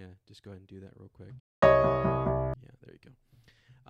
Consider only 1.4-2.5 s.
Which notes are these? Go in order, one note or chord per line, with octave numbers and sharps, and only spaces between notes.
C2 C#5 D#5
C2
C2
C2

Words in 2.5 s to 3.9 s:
Yeah, there you go.